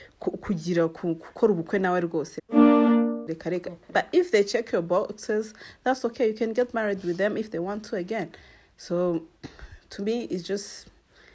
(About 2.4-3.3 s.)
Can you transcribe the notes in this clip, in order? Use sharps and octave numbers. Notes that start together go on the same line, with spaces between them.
A#3 D4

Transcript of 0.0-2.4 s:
ku- kugira ku- gukora ubukwe nawe rwose.